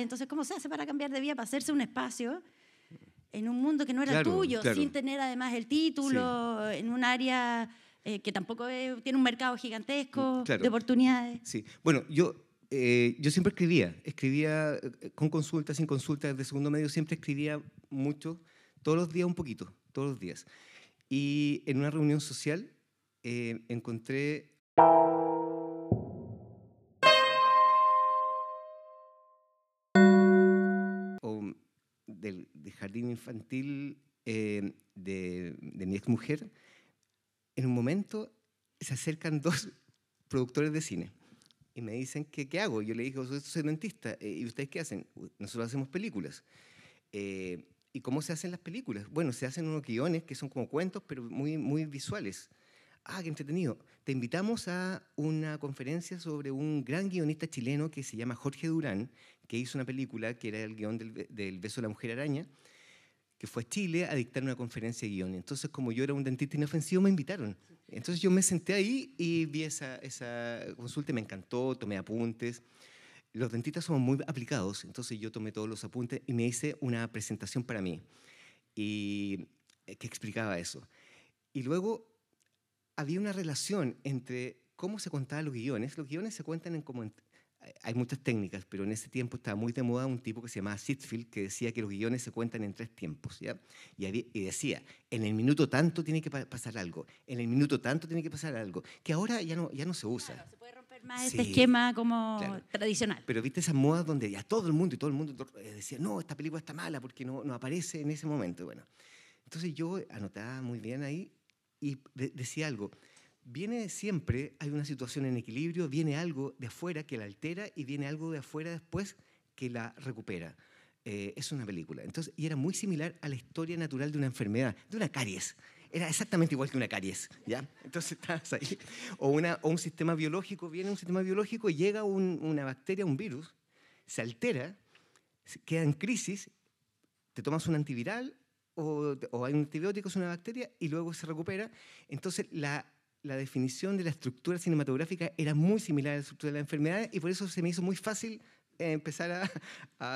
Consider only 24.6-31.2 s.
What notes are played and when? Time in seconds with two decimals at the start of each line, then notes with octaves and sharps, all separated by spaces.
24.78 E3 A#4 E5 G5 A#5
27.03 C5 D#5
29.95 G3 F#4 F5 F#6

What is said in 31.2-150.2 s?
o, del, del jardín infantil eh, de, de mi exmujer, en un momento se acercan dos productores de cine y me dicen que qué hago. Yo le digo, soy, soy dentista. eh, ¿Y ustedes qué hacen? Nosotros hacemos películas. Eh, ¿Y cómo se hacen las películas? Bueno, se hacen unos guiones que son como cuentos, pero muy, muy visuales. Ah, qué entretenido. Te invitamos a una conferencia sobre un gran guionista chileno que se llama Jorge Durán, que hizo una película que era el guion del, del beso de la mujer araña, que fue a Chile a dictar una conferencia de guion. Entonces, como yo era un dentista inofensivo, me invitaron. Entonces yo me senté ahí y vi esa, esa consulta y me encantó, tomé apuntes. Los dentistas somos muy aplicados, entonces yo tomé todos los apuntes y me hice una presentación para mí y eh, que explicaba eso. Y luego había una relación entre cómo se contaban los guiones. Los guiones se cuentan en como... hay muchas técnicas, pero en ese tiempo estaba muy de moda un tipo que se llamaba Sitfield, que decía que los guiones se cuentan en tres tiempos. ¿ya? Y, había- y decía, en el minuto tanto tiene que pa- pasar algo, en el minuto tanto tiene que pasar algo, que ahora ya no, ya no se usa. Claro, se puede romper más Sí. este esquema como Claro. tradicional. Pero viste esas modas donde ya todo el mundo y todo el mundo eh, decía, no, esta película está mala porque no, no aparece en ese momento. Bueno, entonces yo anotaba muy bien ahí y de- decía algo. Viene siempre, hay una situación en equilibrio, viene algo de afuera que la altera y viene algo de afuera después que la recupera. Eh, es una película. Entonces, y era muy similar a la historia natural de una enfermedad, de una caries. Era exactamente igual que una caries, ¿ya? Entonces estabas ahí. O, una, o un sistema biológico, viene un sistema biológico y llega un- una bacteria, un virus, se altera, queda en crisis, te tomas un antiviral o, o hay un antibiótico, es una bacteria, y luego se recupera. Entonces, la, la definición de la estructura cinematográfica era muy similar a la estructura de la enfermedad y por eso se me hizo muy fácil eh, empezar a, a